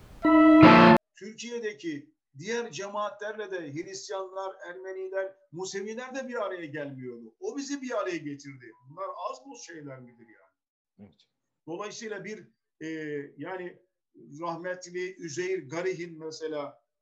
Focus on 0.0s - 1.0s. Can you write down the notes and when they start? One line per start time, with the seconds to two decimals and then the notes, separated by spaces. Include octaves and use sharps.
0.25 D#4 E5 B5
0.63 F3 A#3 F4 C#5 A5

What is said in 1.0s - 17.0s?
Türkiye'deki diğer cemaatlerle de Hristiyanlar, Ermeniler, Museviler de bir araya gelmiyordu. O bizi bir araya getirdi. Bunlar az bu şeyler midir yani? Evet. Dolayısıyla bir e, yani rahmetli Üzeyir Garih'in mesela